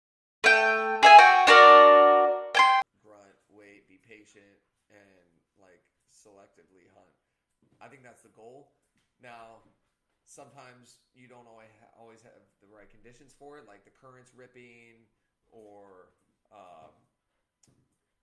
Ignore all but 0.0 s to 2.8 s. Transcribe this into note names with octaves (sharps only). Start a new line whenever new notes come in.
A3 G5
G#4 E5 G#5
F#4 G5
D4 F#4 A#4 D5
G5 G#5 C6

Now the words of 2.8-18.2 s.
grunt, wait, be patient, and like selectively hunt. I think that's the goal. Now, sometimes you don't always always have the right conditions for it, like the currents ripping, or um,